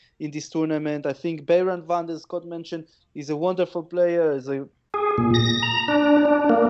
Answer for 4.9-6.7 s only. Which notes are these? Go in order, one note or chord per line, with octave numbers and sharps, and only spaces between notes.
G#4
A#2
A#6
A#5
D4
D4
A#3